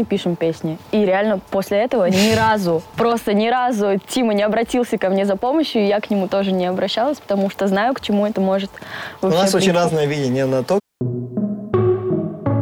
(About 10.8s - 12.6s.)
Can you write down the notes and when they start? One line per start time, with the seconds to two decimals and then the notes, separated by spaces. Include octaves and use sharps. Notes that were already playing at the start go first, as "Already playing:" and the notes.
11.01 B2
11.37 G#3
11.73 A2 F#4
12.10 E3 G#3
12.46 A2 C#4